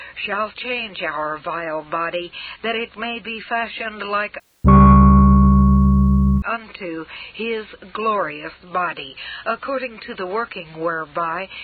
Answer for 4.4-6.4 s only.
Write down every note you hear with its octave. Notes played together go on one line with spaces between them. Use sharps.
C#2 C#3 G3 C#6